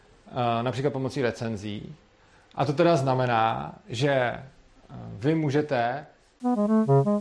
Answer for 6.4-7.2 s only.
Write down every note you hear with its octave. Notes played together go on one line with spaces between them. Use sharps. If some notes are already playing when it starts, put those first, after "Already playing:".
B3
G#3
A3
C#3
G#3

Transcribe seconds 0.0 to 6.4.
například pomocí recenzí. A to teda znamená, že vy můžete